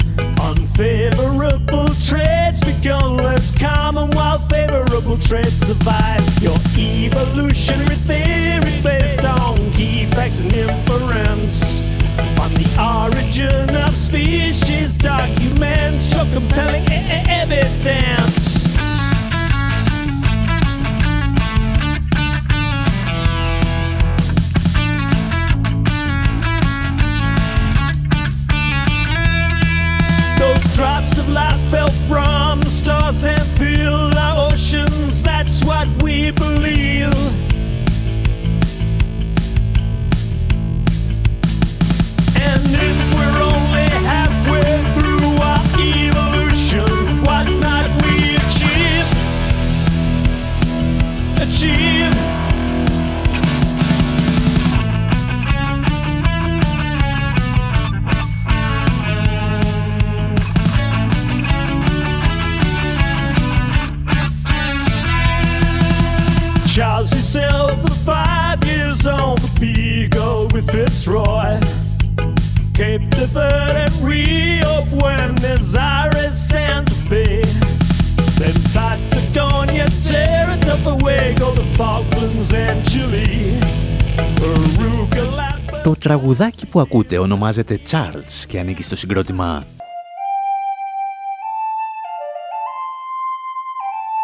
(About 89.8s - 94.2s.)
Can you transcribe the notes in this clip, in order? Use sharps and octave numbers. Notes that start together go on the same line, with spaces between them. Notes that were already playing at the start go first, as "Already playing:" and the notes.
Already playing: F5
G5
A5
F5
D5
F5
A5
C6
G5
A5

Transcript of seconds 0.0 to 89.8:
Unfavorable traits become less common while favorable traits survive. Your evolutionary theory based on key facts and inference. On the origin of species documents your compelling evidence. people with Fitzroy. Cape de Verde and Rio Buenos Aires, Santa Fe. Then Patagonia, Terra del Fuego, the Falklands and Chile. Το τραγουδάκι που ακούτε ονομάζεται Charles και ανήκει στο συγκρότημα